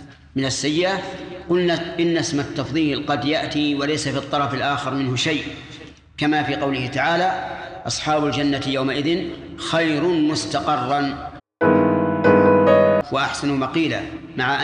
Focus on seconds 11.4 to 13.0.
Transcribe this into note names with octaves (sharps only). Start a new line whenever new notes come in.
G2 D#3 G#3 B3 E4 B4
G2 D#3 G#3 B3 E4 B4
B4
C#5 D#5